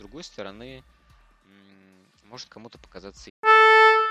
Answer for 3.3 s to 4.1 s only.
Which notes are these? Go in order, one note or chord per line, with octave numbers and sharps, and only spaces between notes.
A4